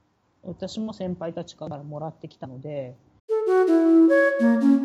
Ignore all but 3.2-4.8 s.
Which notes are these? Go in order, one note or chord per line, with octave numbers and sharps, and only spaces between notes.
A4
F#4
E4
C#5
A#3
C#4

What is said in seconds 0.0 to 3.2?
私も先輩たちからもらってきたので、